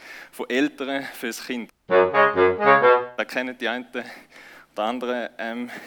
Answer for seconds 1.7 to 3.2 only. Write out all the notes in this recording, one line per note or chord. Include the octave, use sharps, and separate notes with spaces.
F#2
C#3 G#3
F#2
C#3 G#3
B2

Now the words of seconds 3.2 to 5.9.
Das kennen die einen oder anderen ähm,